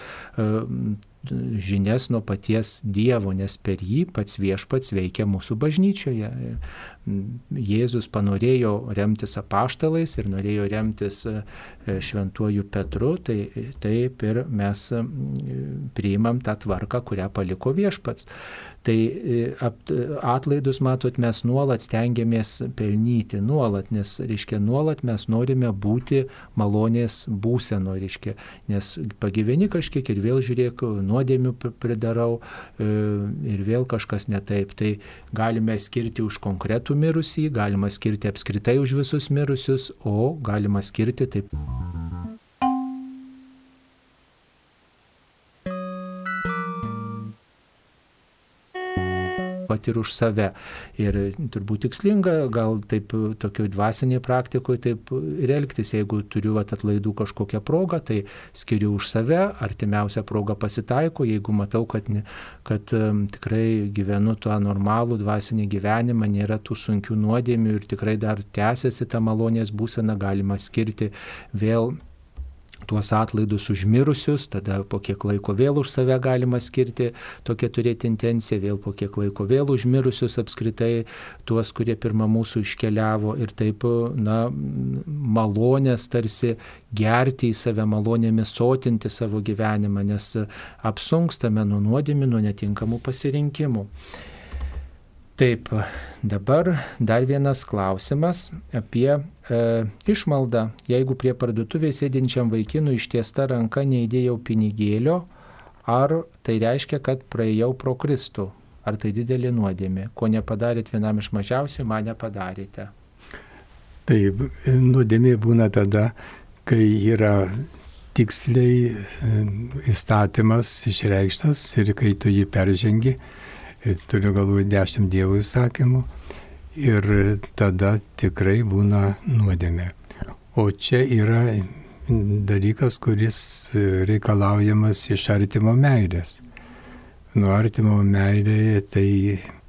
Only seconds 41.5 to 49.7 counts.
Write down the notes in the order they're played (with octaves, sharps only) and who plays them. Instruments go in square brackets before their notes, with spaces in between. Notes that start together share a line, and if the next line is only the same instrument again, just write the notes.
[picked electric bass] D2
B1
F2
E2
F2
A3
[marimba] C4 F#5 G5
[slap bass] F#3 [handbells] C#5 D#6
[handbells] E6 F#6 B6
[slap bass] F3 F#3 [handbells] A#4 D6
[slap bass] A2 G3
[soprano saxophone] F#4
[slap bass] F#2
F#3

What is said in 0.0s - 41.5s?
žinias nuo paties Dievo, nes per jį pats viešpats veikia mūsų bažnyčioje. Jėzus panorėjo remtis apaštalais ir norėjo remtis e, šventuoju Petru, tai taip ir mes priimam tą tvarką, kurią paliko viešpats. Tai e, atlaidus, matot, mes nuolat stengiamės pelnyti, nuolat, nes, reiškia, nuolat mes norime būti malonės būseno, reiškia, nes pagyveni kažkiek ir vėl žiūrėk, nuodėmių pridarau e, ir vėl kažkas netaip. Tai galime skirti už konkretų mirusį, galima skirti apskritai už visus mirusius, o galima skirti taip